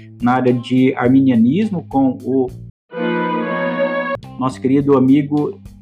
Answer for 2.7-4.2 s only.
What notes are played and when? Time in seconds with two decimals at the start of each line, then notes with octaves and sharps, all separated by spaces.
2.93 F3 A#3 D#4 B4
3.43 F3 B3 D#4 C#5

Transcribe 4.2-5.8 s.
nosso querido amigo